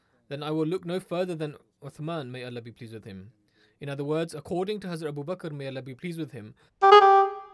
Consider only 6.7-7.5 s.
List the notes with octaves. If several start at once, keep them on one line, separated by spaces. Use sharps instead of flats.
G4
G#4
G4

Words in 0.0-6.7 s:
then I will look no further than Uthman, may Allah be pleased with him. In other words, according to Hazrat Abu Bakr, may Allah be pleased with him,